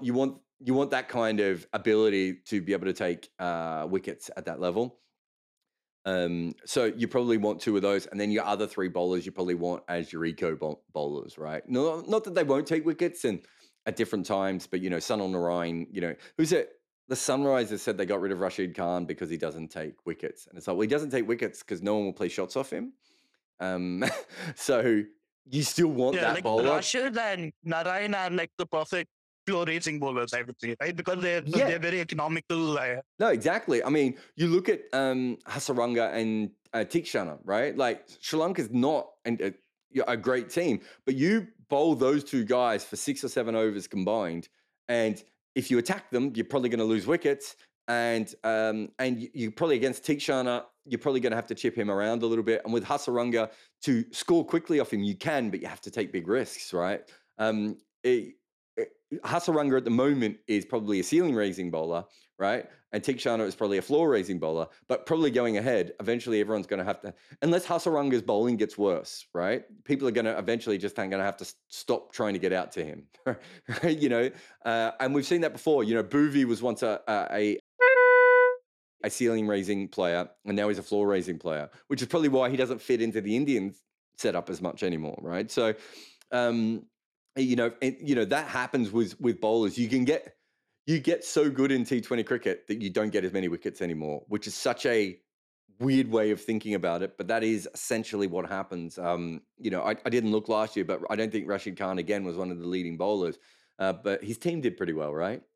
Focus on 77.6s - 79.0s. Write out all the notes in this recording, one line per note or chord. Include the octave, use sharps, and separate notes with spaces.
B4
C5
B4